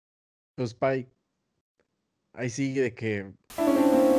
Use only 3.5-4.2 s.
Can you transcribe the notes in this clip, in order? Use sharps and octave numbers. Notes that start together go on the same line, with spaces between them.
D4 E4
C#4
C4 D4
A#3 C4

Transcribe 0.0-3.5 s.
pues, pay, ahí sí de que,